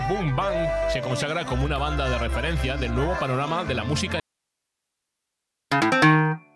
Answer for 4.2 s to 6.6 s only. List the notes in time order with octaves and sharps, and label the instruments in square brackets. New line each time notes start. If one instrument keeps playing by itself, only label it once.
[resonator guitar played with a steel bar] C#3
A2
C4
D#3